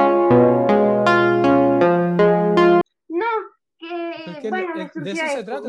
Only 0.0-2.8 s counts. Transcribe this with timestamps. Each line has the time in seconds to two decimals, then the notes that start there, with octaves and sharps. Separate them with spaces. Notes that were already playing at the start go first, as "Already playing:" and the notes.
Already playing: G#3 C#4 F4
0.31 B2
0.69 G#3
1.06 F4
1.44 C#4
1.81 F3
2.19 G#3
2.57 F4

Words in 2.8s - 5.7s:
No, que, bueno, me de eso se trata.